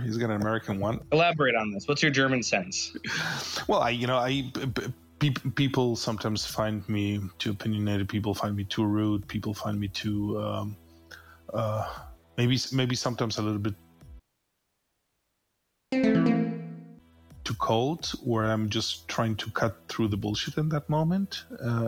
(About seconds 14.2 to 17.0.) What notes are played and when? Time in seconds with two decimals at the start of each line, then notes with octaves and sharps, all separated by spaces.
15.92 C4
16.04 A3
16.15 E3
16.26 A#3